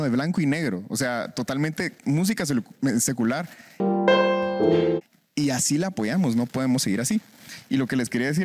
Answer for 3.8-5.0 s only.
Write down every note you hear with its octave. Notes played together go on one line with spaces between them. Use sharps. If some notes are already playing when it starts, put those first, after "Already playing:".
Already playing: G3 A#3 F4
C5
F2 E3 A#3 E4 A4